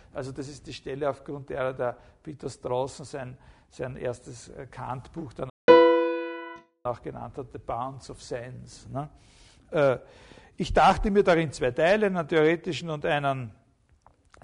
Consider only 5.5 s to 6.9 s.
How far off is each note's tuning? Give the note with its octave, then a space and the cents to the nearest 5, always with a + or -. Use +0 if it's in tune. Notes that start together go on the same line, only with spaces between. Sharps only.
E4 +40 B4 +0